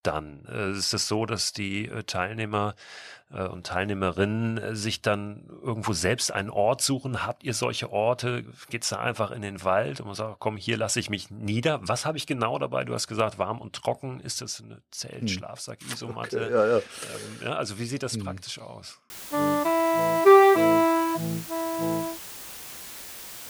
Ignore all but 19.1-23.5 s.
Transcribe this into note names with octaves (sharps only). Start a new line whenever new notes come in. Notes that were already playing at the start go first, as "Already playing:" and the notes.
G2 D3 D4
E4
A2 E3
G4
A2 E3 E4
A2 E3
E4
A2 E3